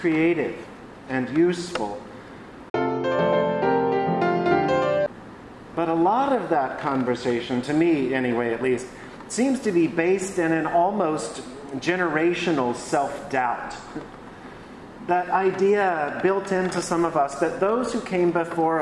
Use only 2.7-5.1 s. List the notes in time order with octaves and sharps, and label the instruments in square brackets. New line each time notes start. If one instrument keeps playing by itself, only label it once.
[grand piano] C3 F4 A4
C5
D5
F3 A3 A4 C5
A4 C5
C3 G4 A#4
G4
F3 A3
F4
F4
D3 G4
C5
D5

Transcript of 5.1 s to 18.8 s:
But a lot of that conversation, to me anyway at least, seems to be based in an almost generational self doubt. That idea built into some of us that those who came before